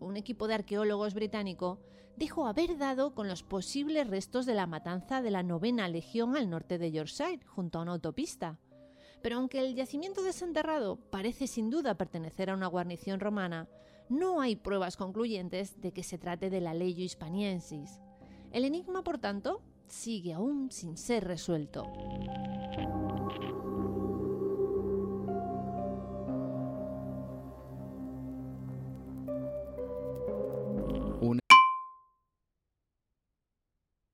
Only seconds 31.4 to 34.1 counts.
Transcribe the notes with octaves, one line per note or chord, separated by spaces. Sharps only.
C6 D7